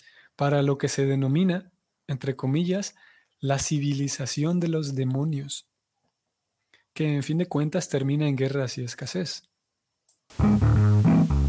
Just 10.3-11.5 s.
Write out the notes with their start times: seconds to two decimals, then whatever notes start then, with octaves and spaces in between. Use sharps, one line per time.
10.40 D1 G#3
10.61 D2 A2
10.76 G#2
11.05 E3 G#3 A#3 C4
11.30 C#2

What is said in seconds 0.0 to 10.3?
para lo que se denomina, entre comillas, la civilización de los demonios, que en fin de cuentas termina en guerras y escasez.